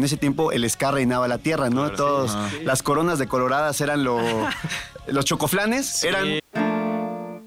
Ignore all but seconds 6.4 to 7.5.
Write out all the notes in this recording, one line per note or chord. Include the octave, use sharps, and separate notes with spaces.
F3 A3 A#3 D4